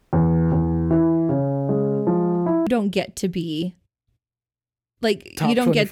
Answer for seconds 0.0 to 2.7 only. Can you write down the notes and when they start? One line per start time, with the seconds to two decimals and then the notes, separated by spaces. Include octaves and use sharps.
0.13 E2
0.52 E2
0.91 E3
1.29 C#3
1.69 G#3
2.07 F3
2.46 E4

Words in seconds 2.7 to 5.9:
don't get to be like Top you don't get